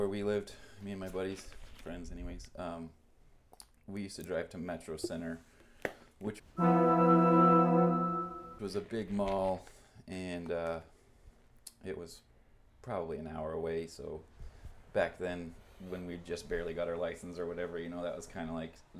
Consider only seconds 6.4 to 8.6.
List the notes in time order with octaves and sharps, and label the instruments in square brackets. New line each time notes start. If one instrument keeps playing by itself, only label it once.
[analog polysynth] F3 B3 [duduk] E4 [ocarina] E6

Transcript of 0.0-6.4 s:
where we lived, me and my buddies, friends, anyways, um, we used to drive to Metro Center, which